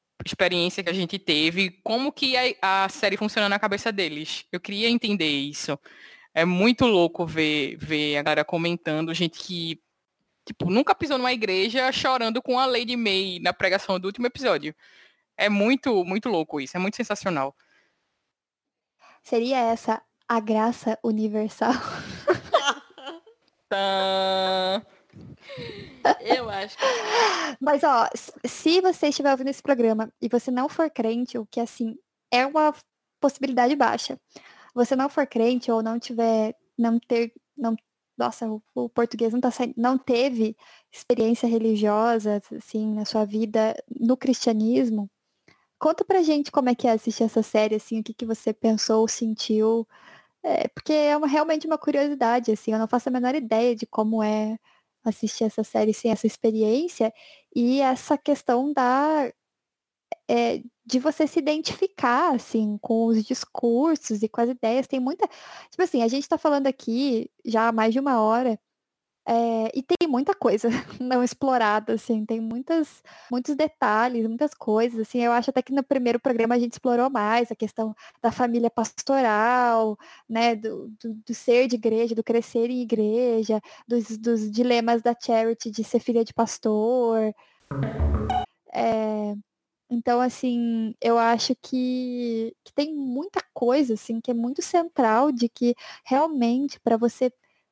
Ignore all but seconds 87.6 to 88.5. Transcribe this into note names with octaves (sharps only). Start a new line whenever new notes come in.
C#3
A3
D2
A2
F#5